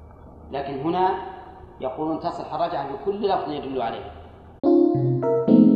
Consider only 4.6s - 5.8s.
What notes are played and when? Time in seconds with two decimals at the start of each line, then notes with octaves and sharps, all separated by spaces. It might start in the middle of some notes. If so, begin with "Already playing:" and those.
4.64 C#4 D#4 F4
4.95 C3
5.23 A#4 E5
5.48 F3 G#3 A3 B3 C4 D#4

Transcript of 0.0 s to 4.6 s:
لكن هنا يقولون تصح الرجعة بكل لفظ يدل عليه.